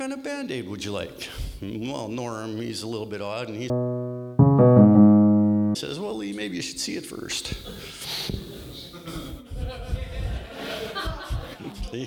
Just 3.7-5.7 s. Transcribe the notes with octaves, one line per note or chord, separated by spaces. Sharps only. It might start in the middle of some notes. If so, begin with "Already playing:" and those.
Already playing: B2
C#3
B2
G#2
G#2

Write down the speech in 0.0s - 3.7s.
kind of band aid would you like? Well, Norm, he's a little bit odd, and he